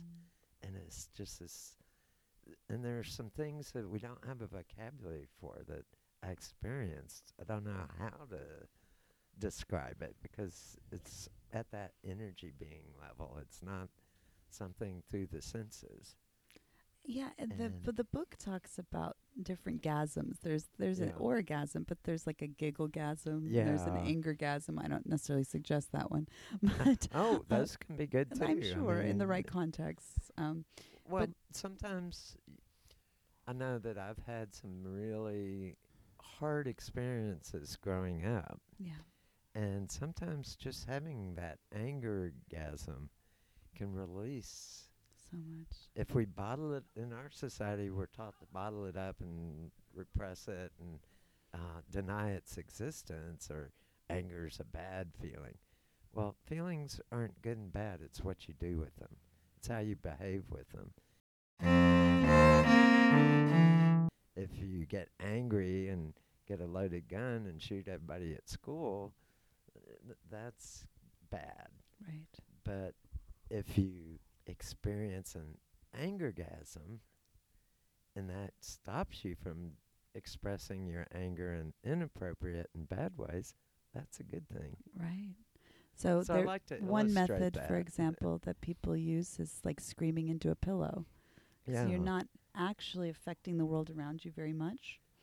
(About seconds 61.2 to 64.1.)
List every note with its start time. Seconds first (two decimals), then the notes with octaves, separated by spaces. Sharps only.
61.61 F2 C4
62.24 D#2 C5
62.67 A#3 C4
63.11 D3
63.48 E3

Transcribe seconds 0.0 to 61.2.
Mm. And it's just this. And there are some things that we don't have a vocabulary for that I experienced. I don't know how to describe it because it's at that energy being level. It's not something through the senses. yeah and the but the book talks about different gasms there's there's an orgasm but there's like a giggle gasm Yeah. there's an anger gasm i don't necessarily suggest that one but Oh, those can be good too. i'm I sure in the right context um, Well, But- sometimes I know that I've had some really hard experiences growing up, yeah and sometimes just having that anger gasm can release. So much If we bottle it in our society, we're taught to bottle it up and repress it and uh, deny its existence, or anger's a bad feeling. Well, feelings aren't good and bad. It's what you do with them. It's how you behave with them.